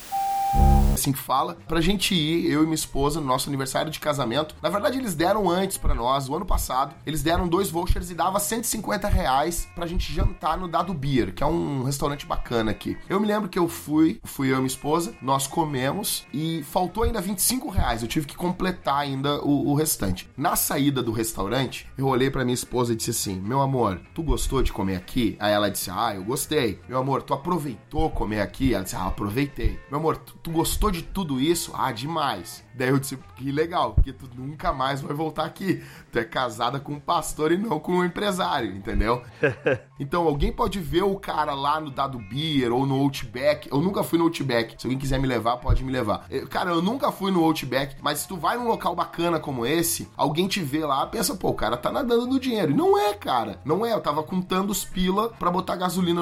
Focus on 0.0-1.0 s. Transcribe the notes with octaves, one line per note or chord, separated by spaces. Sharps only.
G5
D#1 C#2